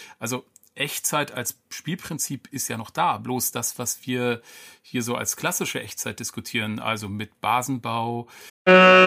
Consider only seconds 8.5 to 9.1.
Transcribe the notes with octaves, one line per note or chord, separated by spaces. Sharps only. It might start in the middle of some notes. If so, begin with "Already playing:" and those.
F#3